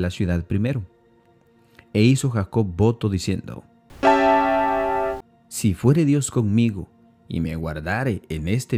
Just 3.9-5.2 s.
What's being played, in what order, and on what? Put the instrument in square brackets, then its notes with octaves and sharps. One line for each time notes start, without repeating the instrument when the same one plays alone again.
[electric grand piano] C#4 G4 E5 G5 A5